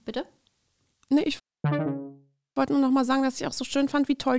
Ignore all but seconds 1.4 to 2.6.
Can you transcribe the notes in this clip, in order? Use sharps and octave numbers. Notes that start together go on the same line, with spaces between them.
D3
D4
D#3
C#3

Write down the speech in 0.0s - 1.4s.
bitte? Nee, ich